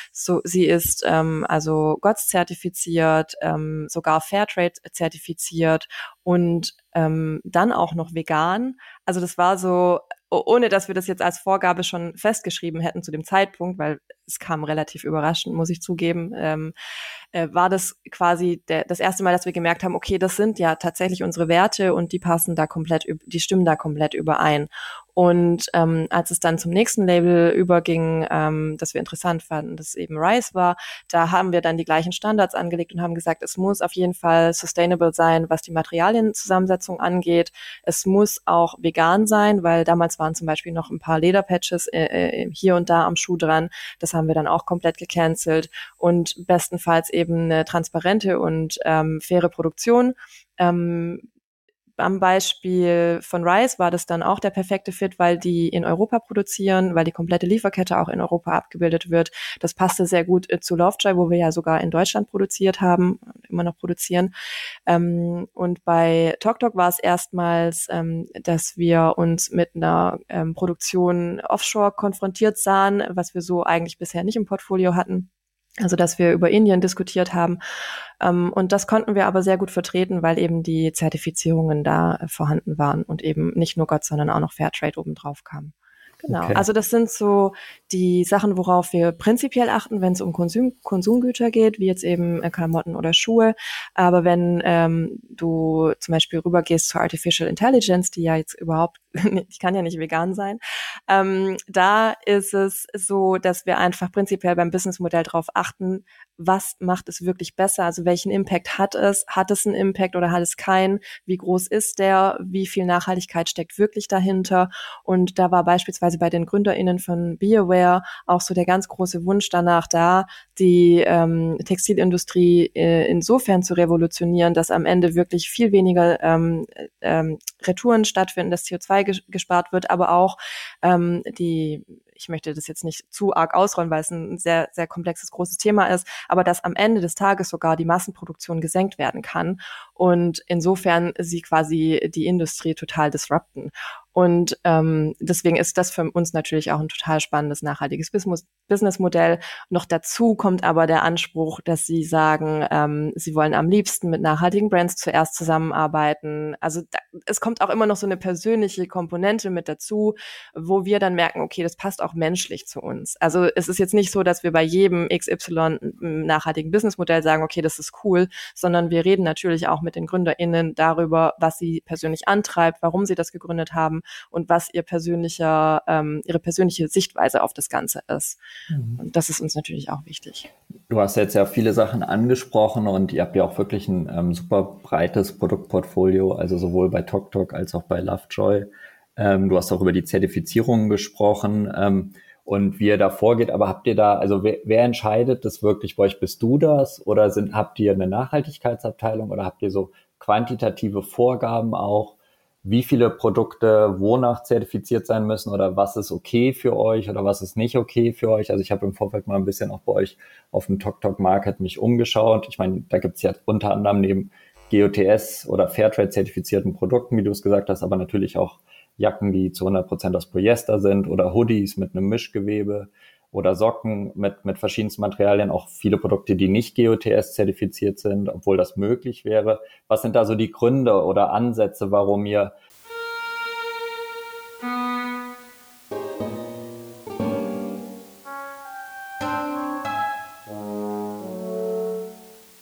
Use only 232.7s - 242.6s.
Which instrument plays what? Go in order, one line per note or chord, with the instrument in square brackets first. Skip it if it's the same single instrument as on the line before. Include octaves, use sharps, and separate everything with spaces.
[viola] A#4
B3
[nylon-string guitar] D#4 G4 G#4 C5 C#5
A#2 B3 D#5
G4 A4
G3 A#3 B3 C#4 D4 C#5
[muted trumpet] C#4
G5
[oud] C4 D4
[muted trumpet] C#5
[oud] E5 [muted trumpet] G#5
[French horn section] G#2
F#3 A3